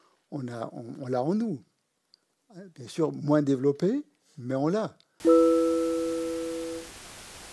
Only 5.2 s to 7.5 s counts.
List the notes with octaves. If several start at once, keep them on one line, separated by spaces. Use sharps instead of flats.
E4 B4 E6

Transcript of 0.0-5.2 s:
on a, on l'a en nous. Bien sûr, moins développé, mais on l'a.